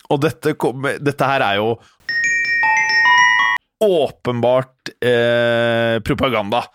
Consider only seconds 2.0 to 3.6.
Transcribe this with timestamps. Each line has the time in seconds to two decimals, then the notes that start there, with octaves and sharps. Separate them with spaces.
2.09 A#6
2.24 D7
2.45 A#6
2.63 A5
2.77 C7
2.89 A#6
3.05 B5
3.18 B6
3.39 C#6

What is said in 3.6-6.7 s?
åpenbart eh, propaganda.